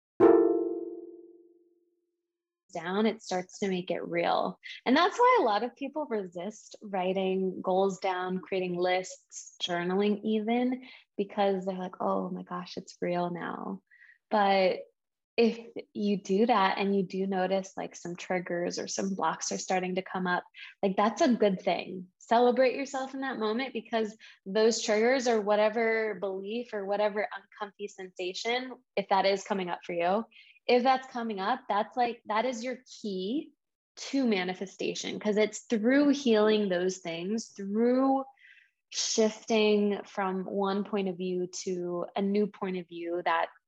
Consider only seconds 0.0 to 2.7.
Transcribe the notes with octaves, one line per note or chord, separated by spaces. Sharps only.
E4 F4 G4 A4 A#4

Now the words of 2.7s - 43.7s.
down it starts to make it real. And that's why a lot of people resist writing goals down, creating lists, journaling even because they're like, "Oh my gosh, it's real now." But if you do that and you do notice like some triggers or some blocks are starting to come up, like that's a good thing. Celebrate yourself in that moment because those triggers or whatever belief or whatever uncomfy sensation, if that is coming up for you, if that's coming up, that's like that is your key to manifestation because it's through healing those things, through shifting from one point of view to a new point of view that